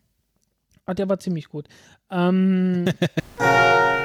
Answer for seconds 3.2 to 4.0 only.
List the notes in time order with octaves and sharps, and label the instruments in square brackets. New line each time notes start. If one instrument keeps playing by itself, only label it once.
[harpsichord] C#3 F3 F#4 [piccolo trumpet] A#4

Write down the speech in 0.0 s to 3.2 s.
Ah, der war ziemlich gut. Ähm,